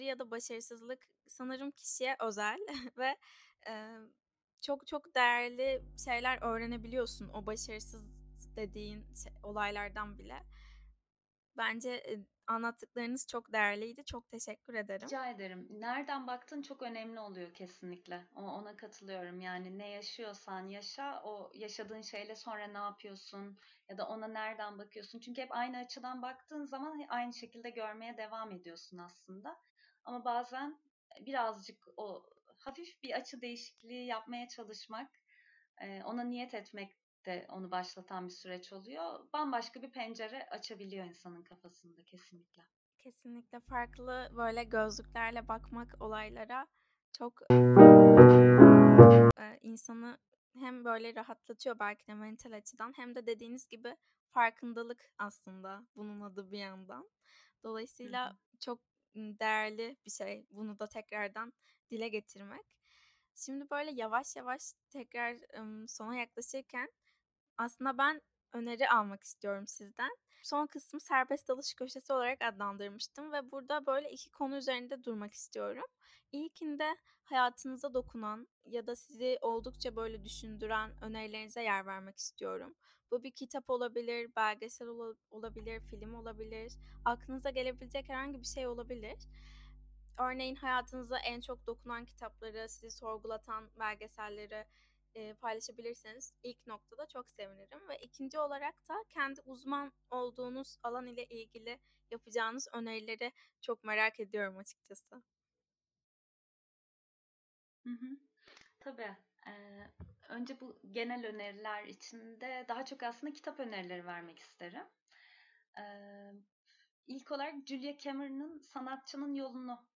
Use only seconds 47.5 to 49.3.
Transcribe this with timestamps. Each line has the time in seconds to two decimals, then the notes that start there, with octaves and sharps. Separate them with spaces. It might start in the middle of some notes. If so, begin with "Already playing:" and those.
Already playing: B2
47.76 G3 A#3 D#4
48.17 B2
48.58 G#3 C#4 E4
48.98 A#2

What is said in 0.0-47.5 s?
ya da başarısızlık sanırım kişiye özel ve e, çok çok değerli şeyler öğrenebiliyorsun o başarısız dediğin şey, olaylardan bile. Bence anlattıklarınız çok değerliydi. Çok teşekkür ederim. Rica ederim. Nereden baktın çok önemli oluyor kesinlikle. Ona katılıyorum. Yani ne yaşıyorsan yaşa, o yaşadığın şeyle sonra ne yapıyorsun ya da ona nereden bakıyorsun? Çünkü hep aynı açıdan baktığın zaman aynı şekilde görmeye devam ediyorsun aslında. Ama bazen birazcık o hafif bir açı değişikliği yapmaya çalışmak, ona niyet etmek de onu başlatan bir süreç oluyor. Bambaşka bir pencere açabiliyor insanın kafasında kesinlikle. Kesinlikle farklı böyle gözlüklerle bakmak olaylara çok